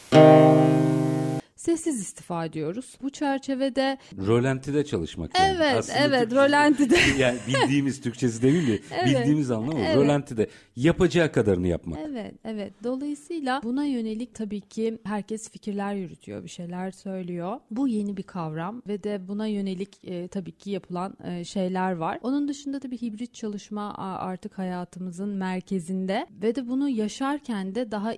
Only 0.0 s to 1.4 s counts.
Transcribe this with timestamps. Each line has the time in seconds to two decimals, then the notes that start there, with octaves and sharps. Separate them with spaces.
0.12 C3 D#3